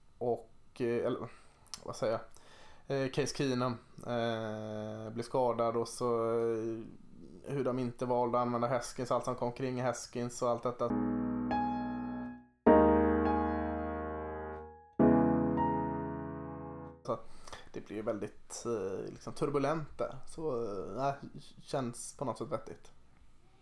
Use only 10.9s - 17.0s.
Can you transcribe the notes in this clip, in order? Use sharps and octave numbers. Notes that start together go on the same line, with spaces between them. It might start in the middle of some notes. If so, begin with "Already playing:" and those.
Already playing: B1 B2 G#3 D#4
G#5
D#2 D#3 G#3 D#4 A#5
G#5
E2 C#3 E3 G#3
A#5